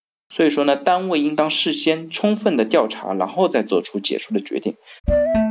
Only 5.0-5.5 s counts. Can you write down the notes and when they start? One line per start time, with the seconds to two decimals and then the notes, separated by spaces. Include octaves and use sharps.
5.08 B3 D5
5.26 E5
5.34 A3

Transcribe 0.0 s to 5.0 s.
所以说呢，单位应当事先充分的调查，然后再做出解除的决定。